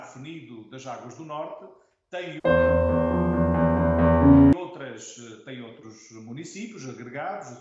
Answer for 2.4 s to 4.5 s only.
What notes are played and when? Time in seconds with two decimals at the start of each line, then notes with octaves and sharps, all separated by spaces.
2.44 E2 C5
2.66 E2
2.89 E2
3.10 F3
3.33 E2
3.54 E2
3.77 E2
3.99 E2
4.21 C#3